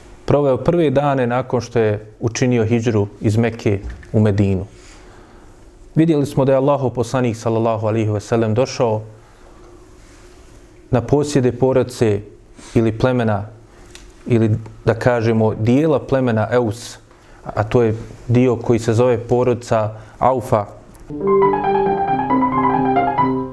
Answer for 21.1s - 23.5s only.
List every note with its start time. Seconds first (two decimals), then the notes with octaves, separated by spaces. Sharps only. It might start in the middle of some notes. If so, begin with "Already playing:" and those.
Already playing: D3
21.20 G3
21.27 C6
21.42 D3 B5
21.53 G#5
21.64 G3 G5
21.74 G#5
21.86 F3 G5
21.97 G5
22.08 C3 G5
22.19 G#5
22.30 C4 B5
22.41 B5
22.52 C3 C6
22.58 G#5
22.63 B5
22.70 G5
22.74 C3 G#5
22.85 G5
22.96 C4 F5
23.07 G#5
23.18 C3 B5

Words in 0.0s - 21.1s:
proveo prve dane nakon što je učinio hijđru iz Mekke u Medinu. Vidjeli smo da je Allahov poslanik sallallahu alaihi ve sellem došao na posjede porodce ili plemena ili da kažemo dijela plemena Eus, a to je dio koji se zove porodca Aufa,